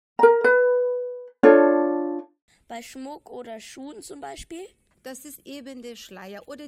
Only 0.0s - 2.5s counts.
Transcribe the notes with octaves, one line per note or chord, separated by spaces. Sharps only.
A#4 A#5
B4
D4 F4 A4 C#5